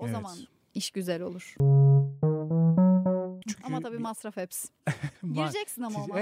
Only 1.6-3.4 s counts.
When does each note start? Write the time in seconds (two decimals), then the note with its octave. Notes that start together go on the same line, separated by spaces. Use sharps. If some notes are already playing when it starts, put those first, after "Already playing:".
Already playing: C#3
2.23 D#3
2.50 E3
2.77 F#3
3.06 F#3